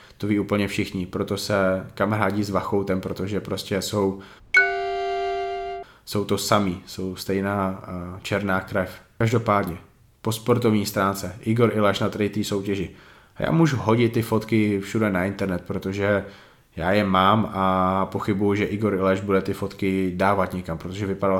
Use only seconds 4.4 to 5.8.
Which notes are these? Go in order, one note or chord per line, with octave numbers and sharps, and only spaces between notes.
G4 F5 F#6 C#7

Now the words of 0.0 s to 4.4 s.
to ví úplně všichni, proto se kamarádí s Vachoutem, protože prostě jsou,